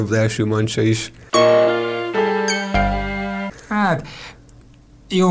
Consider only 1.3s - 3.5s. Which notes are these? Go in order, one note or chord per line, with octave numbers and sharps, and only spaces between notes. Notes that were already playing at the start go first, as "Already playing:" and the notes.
C2 A#2 D#5 C#6
F4
G3 G#4 A4
G6 C#7
G1 F5 G5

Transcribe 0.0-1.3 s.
az első mancsa is?